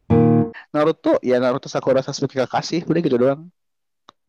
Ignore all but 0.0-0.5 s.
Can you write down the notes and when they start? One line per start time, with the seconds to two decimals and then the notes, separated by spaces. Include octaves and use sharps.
0.10 A#2 D#3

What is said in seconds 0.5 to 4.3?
Naruto, ya Naruto Sakura Sasuke Kakashi, udah gitu doang.